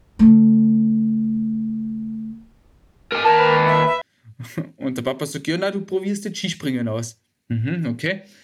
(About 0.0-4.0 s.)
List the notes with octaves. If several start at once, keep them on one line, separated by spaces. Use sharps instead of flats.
C#3 A3
A#4 G#5
D#2 A#4 A5
B4
E5
E5